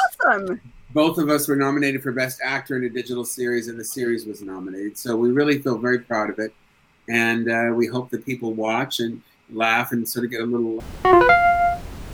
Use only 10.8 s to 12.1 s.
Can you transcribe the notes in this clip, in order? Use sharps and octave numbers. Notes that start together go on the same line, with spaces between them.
F#4
F4
B4
F5